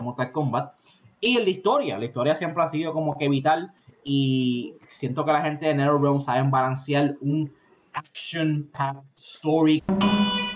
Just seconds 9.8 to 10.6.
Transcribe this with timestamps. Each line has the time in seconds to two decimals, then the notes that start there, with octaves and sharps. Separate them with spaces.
9.89 G3
10.02 G#3 B4